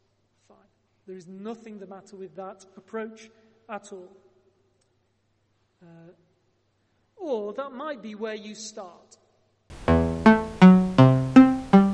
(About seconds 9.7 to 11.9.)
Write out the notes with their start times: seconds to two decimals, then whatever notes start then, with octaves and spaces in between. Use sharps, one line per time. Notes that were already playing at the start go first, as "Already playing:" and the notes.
9.88 E2
10.26 A3
10.62 F#3
10.98 C3
11.36 C4
11.73 G3